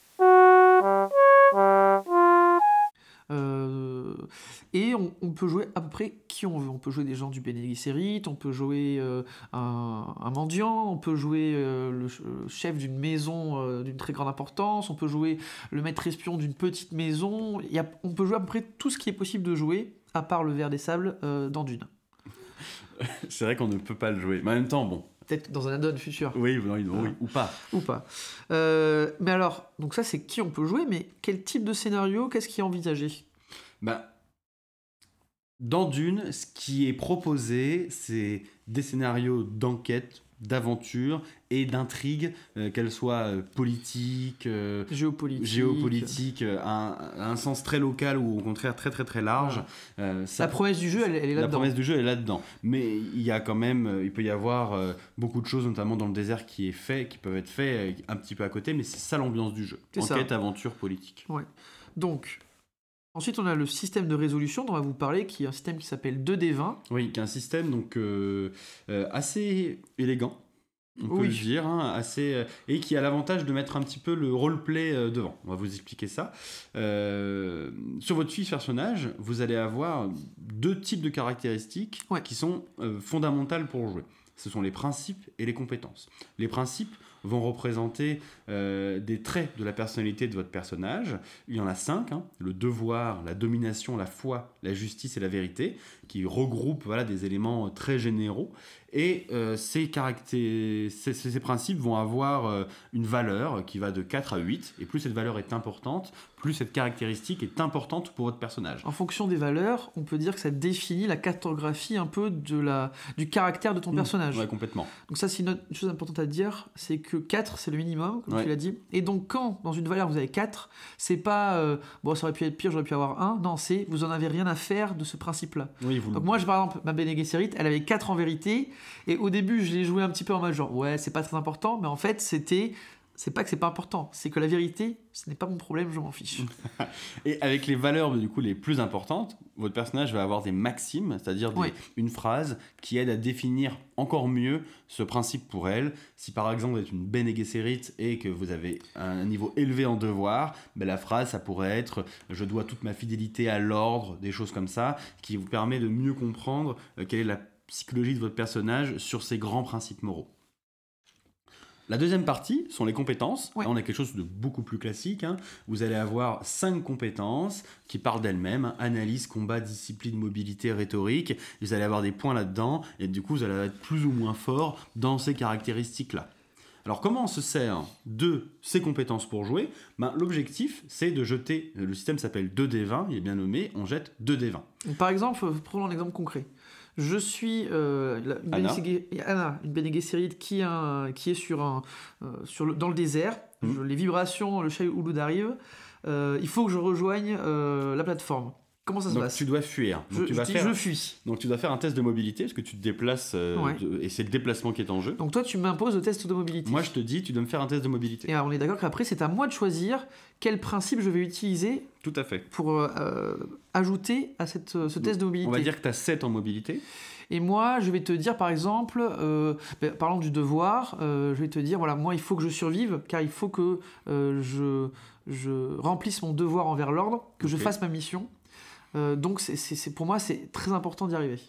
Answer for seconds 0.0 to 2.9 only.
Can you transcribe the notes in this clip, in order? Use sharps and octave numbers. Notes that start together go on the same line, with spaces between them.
F#4
G3
C#5
G3
F4
G#5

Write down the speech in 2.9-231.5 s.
Euh, et on, peut jouer à peu près qui on veut. On peut jouer des gens du Bene on peut jouer euh, un, mendiant, on peut jouer euh, le euh, chef d'une maison d'une très grande importance, on peut jouer le maître espion d'une petite maison. Y a- on peut jouer à peu près tout ce qui est possible de jouer, à part le ver des sables dans Dune. C'est vrai qu'on ne peut pas le jouer. Mais en même temps, bon, Peut-être dans un add-on futur. oui, oui, oui, ou pas. Ou pas. Euh, mais alors, donc ça c'est qui on peut jouer, mais quel type de scénario, qu'est-ce qui est envisagé? Bah, dans Dune, ce qui est proposé, c'est des scénarios d'enquête, d'aventure et d'intrigue, euh, qu'elles soient euh, politiques, euh, Géopolitique. géopolitiques, euh, à un, à un sens très local ou au contraire très très très large. Ça- La promesse du jeu, elle, elle est la là-dedans. promesse du jeu est là-dedans. Mais il y a quand même, il peut y avoir beaucoup de choses, notamment dans le désert, qui est fait, qui peuvent être faits un petit peu à côté, mais c'est ça l'ambiance du jeu. Ça. Enquête, aventure, politique. Donc, ensuite on a le système de résolution dont on va vous parler, qui est un système qui s'appelle 2D20. Oui, qui est un système donc euh, euh, assez élégant. On peut Oui. le dire, hein, assez, euh, et qui a l'avantage de mettre un petit peu le roleplay devant. On va vous expliquer ça. Euh, sur votre fiche personnage, vous allez avoir deux types de caractéristiques Ouais. qui sont fondamentales pour jouer. Ce sont les principes et les compétences. Les principes vont représenter euh, des traits de la personnalité de votre personnage. Il y en a cinq hein. le devoir, la domination, la foi, la justice et la vérité, qui regroupent voilà, des éléments euh, très généraux. Et euh, ces, ces, principes vont avoir euh, une valeur qui va de 4 à 8. Et plus cette valeur est importante, plus cette caractéristique est importante pour votre personnage. En fonction des valeurs, on peut dire que ça définit la cartographie un peu de la, du caractère de ton personnage. Mmh. Ouais, complètement. Donc ça, c'est une, autre- une chose importante à dire, c'est que 4, c'est le minimum, comme Ouais. tu l'as dit. Et donc quand, dans une valeur, vous avez 4, c'est pas, euh, bon, ça aurait pu être pire, j'aurais pu avoir 1. Non, c'est, vous en avez rien à faire de ce principe-là. Oui, vous Donc moi, je, par exemple, ma Bene Gesserit, elle avait 4 en vérité, et au début, je l'ai joué un petit peu en mode genre, ouais, c'est pas très important, mais en fait, c'était, c'est pas que c'est pas important, c'est que la vérité, ce n'est pas mon problème, je m'en fiche. Et avec les valeurs du coup les plus importantes, votre personnage va avoir des maximes, c'est-à-dire Ouais. une phrase qui aide à définir encore mieux ce principe pour elle. Si par exemple vous êtes une Bene Gesserit et que vous avez un niveau élevé en devoir, ben, la phrase ça pourrait être je dois toute ma fidélité à l'ordre, des choses comme ça, qui vous permet de mieux comprendre euh, quelle est la psychologie de votre personnage sur ces grands principes moraux. La deuxième partie sont les compétences. Ouais. Là, on a quelque chose de beaucoup plus classique. hein. Vous allez avoir cinq compétences qui parlent d'elles-mêmes. hein. Analyse, combat, discipline, mobilité, rhétorique. Vous allez avoir des points là-dedans. Et du coup, vous allez être plus ou moins fort dans ces caractéristiques-là. Alors, comment on se sert de ces compétences pour jouer? Ben, L'objectif, c'est de jeter. Le système s'appelle 2D20, il est bien nommé. On jette 2D20. Donc, Par exemple, prenons un exemple concret. Je suis euh, la- une Anna. Une Bene Gesserit qui, est un- qui est sur un, euh, sur le, dans le désert. Je- les vibrations, le chat Ouloud arrive. Euh, il faut que je rejoigne la plateforme. Comment ça se Donc, passe tu dois fuir. Donc, je, tu vas faire... je fuis. Donc, tu dois faire un test de mobilité parce que tu te déplaces euh, Ouais. de- et c'est le déplacement qui est en jeu. Donc toi, tu m'imposes le test de mobilité. Moi, je te dis, tu dois me faire un test de mobilité. Et alors, on est d'accord qu'après, c'est à moi de choisir quel principe je vais utiliser Tout à fait. pour euh, euh, ajouter à cette, ce test de mobilité. On va dire que tu as 7 en mobilité. Et moi, je vais te dire, par exemple, euh, ben, parlant du devoir, je vais te dire, voilà, moi, il faut que je survive, car il faut que je, je remplisse mon devoir envers l'ordre, que je fasse ma mission. Euh, donc, c'est, pour moi, c'est très important d'y arriver.